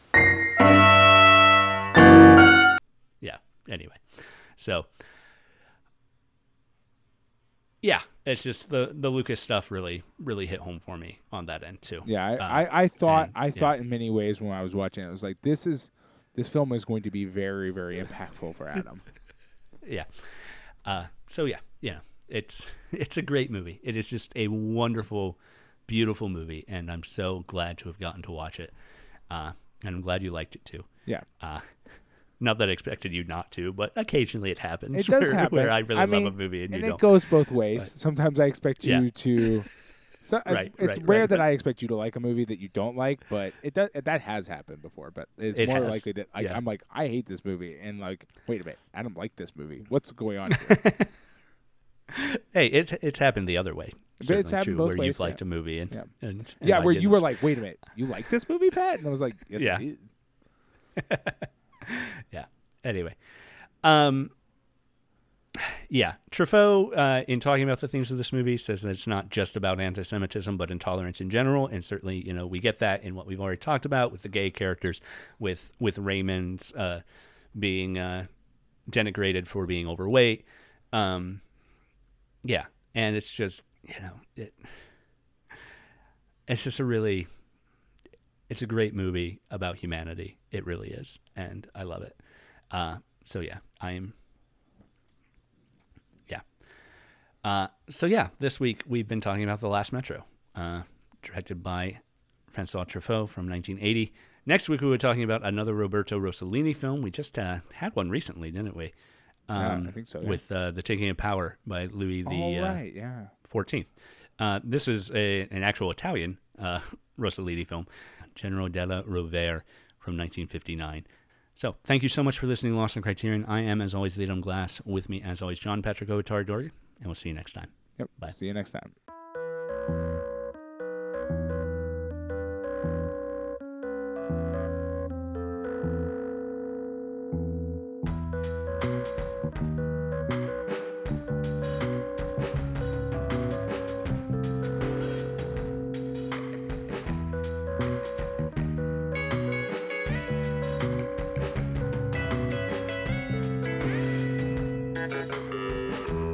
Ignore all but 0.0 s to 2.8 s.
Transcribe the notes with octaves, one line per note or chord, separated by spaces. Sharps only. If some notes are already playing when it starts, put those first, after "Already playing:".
A#6 C7
G2 E5
F#1 E3 A6
F#5 F6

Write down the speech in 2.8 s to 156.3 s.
yeah. Anyway, so yeah, it's just the the Lucas stuff really really hit home for me on that end too. yeah i Uh, I, I thought and- i yeah. thought in many ways when i was watching it, it was like this is this film is going to be very very impactful for adam yeah. Uh, so yeah, yeah, it's it's a great movie. It is just a wonderful, beautiful movie, and I'm so glad to have gotten to watch it. Uh, and I'm glad you liked it too. yeah Uh, not that I expected you not to, but occasionally it happens. it does where, happen. where I really mean, love a movie and, and you it don't. goes both ways. Sometimes I expect you Yeah. to. So, uh, Right, it's right, rare right, that but- I expect you to like a movie that you don't like, but it does. That has happened before. But it's It more has, likely that like, yeah. I'm like I hate this movie, and like wait a minute, I don't like this movie. What's going on here? hey, it's it's happened the other way. But it's happened true, both were ways, you've liked yeah. a movie and Yeah. and, and yeah, where you were like, wait a minute, you like this movie, Pat? And I was like, yes, Yeah. Anyway, um, yeah, Truffaut, uh, in talking about the themes of this movie, says that it's not just about anti-Semitism, but intolerance in general, and certainly, you know, we get that in what we've already talked about with the gay characters, with with Raymond uh, being uh, denigrated for being overweight. Um, yeah, and it's just you know it. It's just a really it's a great movie about humanity. It really is, and I love it. Uh, so yeah, I'm. Yeah. Uh, so yeah, this week we've been talking about the Last Metro, uh, directed by Francois Truffaut from 1980. Next week we were talking about another Roberto Rossellini film. We just uh, had one recently, didn't we? Um, Yeah, I think so, yeah. With uh, the Taking of Power by Louis the uh, right, yeah. 14th. Uh, this is a, an actual Italian uh, Rossellini film, General della Rovere from 1959. So, thank you so much for listening to Lost in Criterion. I am, as always, Adam Glass. With me, as always, John Patrick Ovatari Dorgan, and we'll see you next time. Yep. Bye. See you next time.